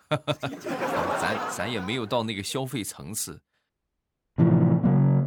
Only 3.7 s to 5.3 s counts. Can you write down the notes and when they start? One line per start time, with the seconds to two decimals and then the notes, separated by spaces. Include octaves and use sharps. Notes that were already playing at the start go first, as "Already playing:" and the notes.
4.38 A2 C3 E3 F3
4.84 C#3 F#3 A#3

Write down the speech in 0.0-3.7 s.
咱咱也没有到那个消费层次。